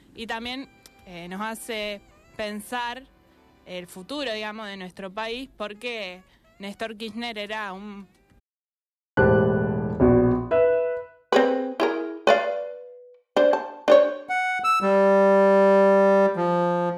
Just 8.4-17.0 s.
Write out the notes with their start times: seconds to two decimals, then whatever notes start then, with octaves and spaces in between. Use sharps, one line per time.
9.17 E1 A2 G4 C5 A5 F#6
10.00 A#1 B2 F#4
10.51 B4 E5 F#6
11.32 C4 G#4 B4
11.80 E4 G#4 A#4
12.27 B4 D5 F5
13.36 D4 C5
13.53 A5
13.88 D4 C5 C#5
14.29 F#5
14.64 E6
14.82 G3
16.36 F3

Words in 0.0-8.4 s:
y también nos hace pensar el futuro, digamos, de nuestro país, porque Néstor Kirchner era un